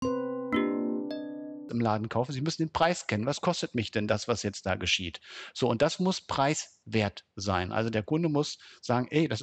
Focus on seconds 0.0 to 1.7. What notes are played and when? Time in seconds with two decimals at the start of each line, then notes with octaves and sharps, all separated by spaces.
0.02 C4 B4 C6
0.53 A#3 D4 F4 G4
1.11 D#5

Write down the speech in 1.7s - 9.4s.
im Laden kaufen, Sie müssen den Preis kennen. Was kostet mich denn das, was jetzt da geschieht? So, und das muss preiswert sein. Also der Kunde muss sagen, ey, das